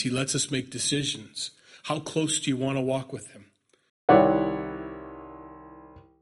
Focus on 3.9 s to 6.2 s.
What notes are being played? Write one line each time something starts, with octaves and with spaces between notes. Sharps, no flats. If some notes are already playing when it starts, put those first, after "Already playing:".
C2 D#3 E4 C#5 D5 F#5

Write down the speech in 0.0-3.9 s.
He lets us make decisions. How close do you want to walk with Him?